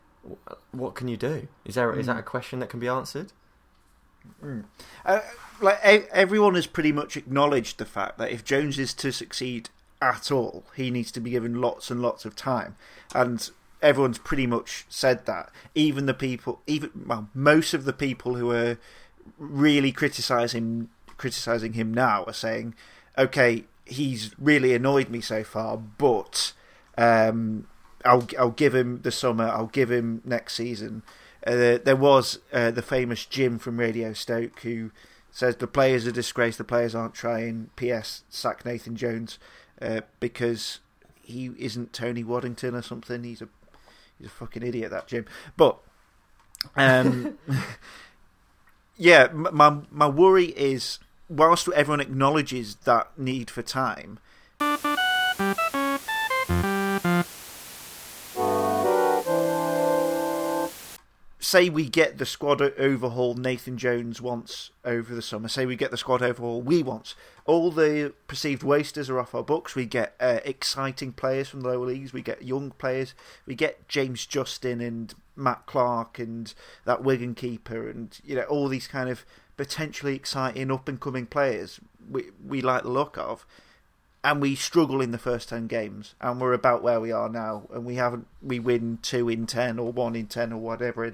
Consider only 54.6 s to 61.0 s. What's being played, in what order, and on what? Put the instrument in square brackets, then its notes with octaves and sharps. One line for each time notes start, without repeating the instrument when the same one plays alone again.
[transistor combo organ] D4
D4
F#5
G3
E5
C#4
A5
C5
F2
G3
F3
[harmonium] G2 A3 B3 F#4
F#3 D4 F#4 G4 A#4 B4
E3 D4 C5